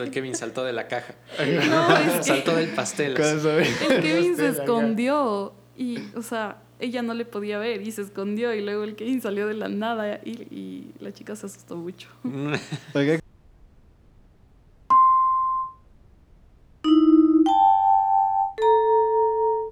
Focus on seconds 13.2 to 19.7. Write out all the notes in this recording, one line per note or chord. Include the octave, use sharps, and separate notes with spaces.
C6
D#4 E4
G5 A5
A4 A#5